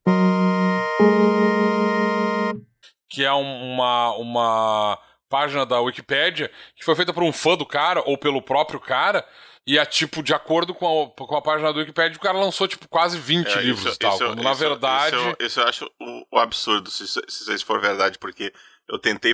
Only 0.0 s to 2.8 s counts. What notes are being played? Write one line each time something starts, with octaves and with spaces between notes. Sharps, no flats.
F#3 A#4 D#5 C6
G3 A3 G#4